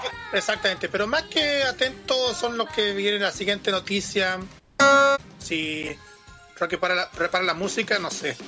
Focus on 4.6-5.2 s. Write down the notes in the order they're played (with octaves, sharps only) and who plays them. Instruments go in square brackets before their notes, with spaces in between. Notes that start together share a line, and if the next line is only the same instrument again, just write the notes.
[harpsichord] C#4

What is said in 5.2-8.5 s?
Si Rocky para la, prepara la música, no sé.